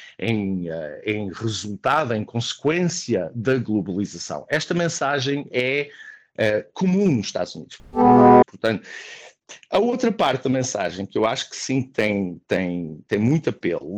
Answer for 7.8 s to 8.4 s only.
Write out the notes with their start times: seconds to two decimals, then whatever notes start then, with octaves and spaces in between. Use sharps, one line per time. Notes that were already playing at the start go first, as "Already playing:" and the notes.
7.95 B2 G#3 B3 G4 A4
8.15 F4 G4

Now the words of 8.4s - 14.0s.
Portanto, a outra parte da mensagem que eu acho que sim tem, tem, tem muito apelo